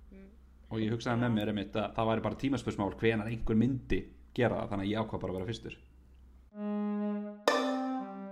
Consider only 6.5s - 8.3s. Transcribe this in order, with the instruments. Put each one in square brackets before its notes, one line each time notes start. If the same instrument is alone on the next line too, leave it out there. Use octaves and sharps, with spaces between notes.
[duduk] G#3
[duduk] C4 [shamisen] D5
[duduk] G3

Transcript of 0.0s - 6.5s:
og ég hugsaði með mér einmitt að það væri bara tímaspörsmál hvenar einhver myndi gera það þannig að ég ákvað bara að vera fyrstur